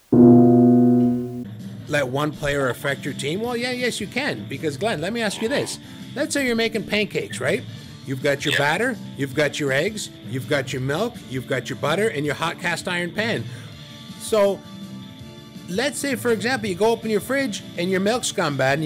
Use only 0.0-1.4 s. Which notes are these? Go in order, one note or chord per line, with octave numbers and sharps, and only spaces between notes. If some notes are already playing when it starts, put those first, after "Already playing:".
B2 F4